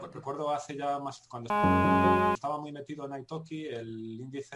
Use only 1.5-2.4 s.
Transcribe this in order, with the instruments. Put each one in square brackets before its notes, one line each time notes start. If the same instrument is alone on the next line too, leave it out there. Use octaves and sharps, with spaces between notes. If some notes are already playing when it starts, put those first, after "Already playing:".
Already playing: [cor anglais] G#3
[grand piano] F#2
F#2
F#3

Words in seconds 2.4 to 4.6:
estaba muy metido en Italki, el índice